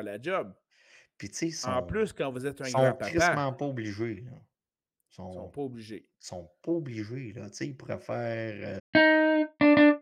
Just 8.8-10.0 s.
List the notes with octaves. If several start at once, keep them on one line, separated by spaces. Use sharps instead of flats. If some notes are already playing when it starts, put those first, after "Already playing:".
D#4
D4
D4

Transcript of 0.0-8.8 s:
la job. Puis, en plus, quand vous êtes un grand-papa. Ils sont pas obligés. Ils sont, sont pas obligés. Ils sont pas obligés. Là. Ils pourraient faire